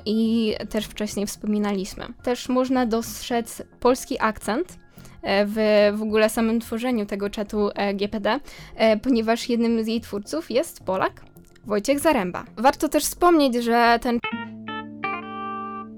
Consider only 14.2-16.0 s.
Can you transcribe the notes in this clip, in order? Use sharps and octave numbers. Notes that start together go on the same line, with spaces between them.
A4
A2 A#4
D4 A4
A3 G4
F4
G4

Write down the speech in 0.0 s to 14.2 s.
i też wcześniej wspominaliśmy. Też można dostrzec polski akcent e, w, w ogóle samym tworzeniu tego czatu e, GPD, ponieważ jednym z jej twórców jest Polak, Wojciech Zaręba. Warto też wspomnieć, że ten